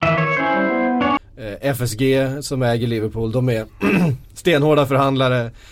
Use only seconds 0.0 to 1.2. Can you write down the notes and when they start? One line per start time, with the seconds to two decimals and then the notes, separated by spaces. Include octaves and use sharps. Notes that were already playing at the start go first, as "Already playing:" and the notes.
0.03 D#3 E3 E5
0.18 C#5
0.37 C#4 E4 C5
0.54 G3
0.68 B3
1.01 C#4 D4 C#5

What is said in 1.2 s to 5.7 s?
eh, FSG som äger Liverpool, de är stenhårda förhandlare.